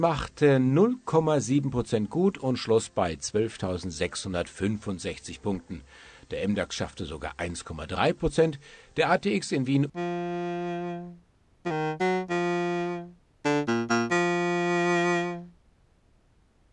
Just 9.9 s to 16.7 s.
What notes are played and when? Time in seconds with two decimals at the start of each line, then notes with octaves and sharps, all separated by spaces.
9.96 F3
11.65 F3
11.71 D#3
12.00 F#3
12.30 F3
13.45 D3
13.67 A#2
13.90 A#2
14.11 F3